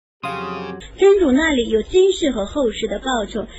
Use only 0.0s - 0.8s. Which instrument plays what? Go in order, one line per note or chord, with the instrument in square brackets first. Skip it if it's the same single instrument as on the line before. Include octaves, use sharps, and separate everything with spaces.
[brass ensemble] F2 G4 [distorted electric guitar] C#3 [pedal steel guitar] F#3 C6 [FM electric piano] F5 D#6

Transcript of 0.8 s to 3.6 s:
真主那里有今世和后世的报酬。